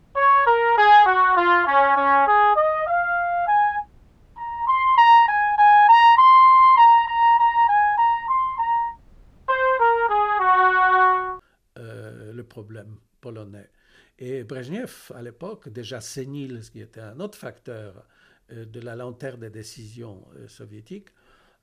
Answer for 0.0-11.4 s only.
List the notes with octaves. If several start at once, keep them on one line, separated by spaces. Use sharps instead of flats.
C#5
A#4
G#4
F#4
F4
C#4
C#4
G#4
D#5
F5
G#5
A#5
C6
A#5
G#5
G#5
A#5
C6
A#5
A#5
A#5
G#5
A#5
C6
A#5
C5
A#4
G#4
F#4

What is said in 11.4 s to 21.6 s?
euh, le problème polonais. Et Brezhnev, à l'époque, déjà sénile, ce qui était un autre facteur euh, de la lenteur des décisions euh, soviétiques,